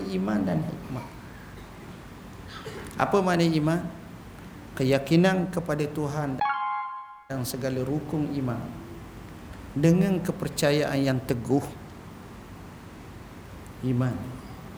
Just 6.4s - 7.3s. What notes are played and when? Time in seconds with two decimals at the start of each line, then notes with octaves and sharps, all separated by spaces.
6.41 G#5
6.45 C#6
6.49 F6
6.54 C6